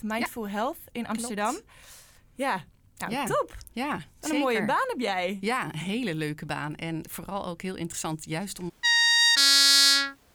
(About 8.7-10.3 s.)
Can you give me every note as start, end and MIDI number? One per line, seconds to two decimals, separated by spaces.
8.84 9.32 82
9.37 10.10 61